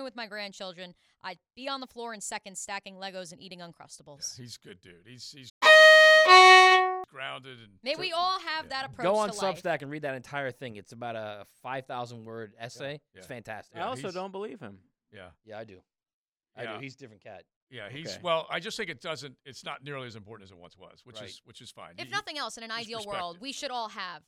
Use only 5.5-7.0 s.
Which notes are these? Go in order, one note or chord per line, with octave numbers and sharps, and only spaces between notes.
D#5
F#4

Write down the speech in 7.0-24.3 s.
grounded and May we all have that approach Go on to life. Substack and read that entire thing. It's about a 5,000 word essay. Yeah. It's fantastic. I also don't believe him. Yeah. Yeah, I do. I Yeah. do. He's a different cat. Yeah, he's Okay. well. I just think it doesn't. It's not nearly as important as it once was, which Right. is which is fine. If He- nothing else, in an ideal world, we should all have